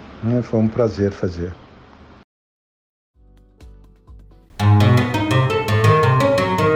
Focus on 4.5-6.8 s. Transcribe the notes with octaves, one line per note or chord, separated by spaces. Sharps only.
G#2
B2
B3
D#4
C3
A4
A2
D#3
C3
C#4
F#3
D#3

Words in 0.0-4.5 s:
Né? Foi um prazer fazer.